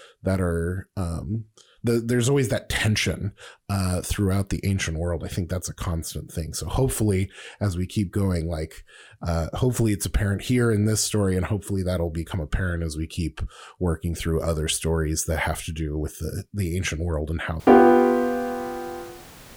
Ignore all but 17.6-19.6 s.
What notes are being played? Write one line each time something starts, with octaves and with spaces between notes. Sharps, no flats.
B3 F4 G4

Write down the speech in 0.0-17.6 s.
that are um the, there's always that tension uh, throughout the ancient world. I think that's a constant thing. So hopefully, as we keep going, like uh, hopefully it's apparent here in this story, and hopefully that'll become apparent as we keep working through other stories that have to do with the the ancient world and how